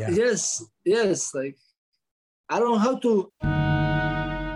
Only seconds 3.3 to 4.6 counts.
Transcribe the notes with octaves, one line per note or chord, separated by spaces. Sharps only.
F#1 D3 D#3 A3 D#4 F#5